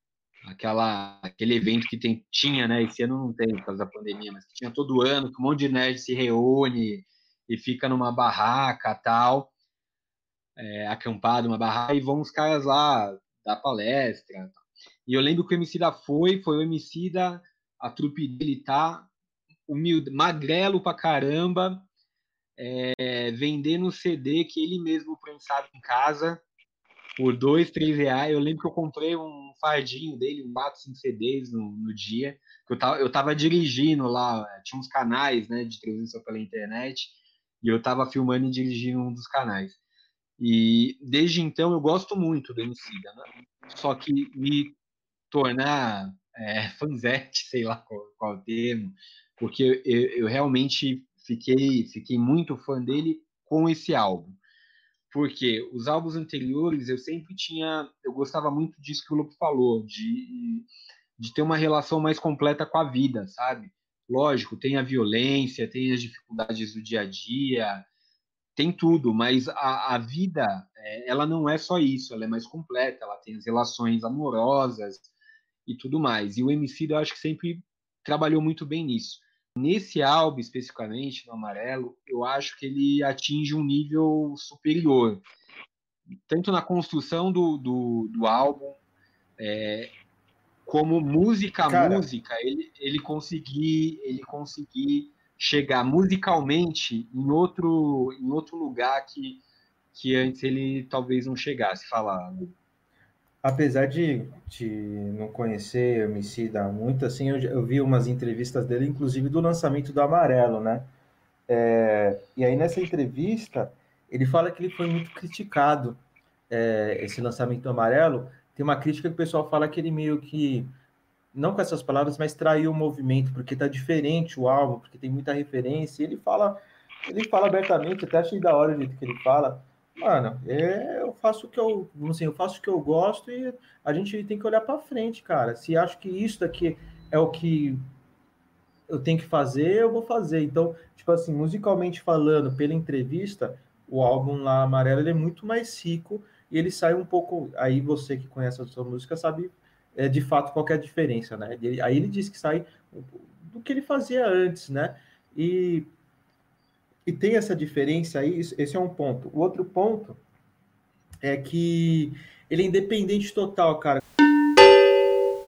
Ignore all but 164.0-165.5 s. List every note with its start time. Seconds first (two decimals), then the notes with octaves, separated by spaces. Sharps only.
164.19 D4
164.57 G4 B4 C#5 A5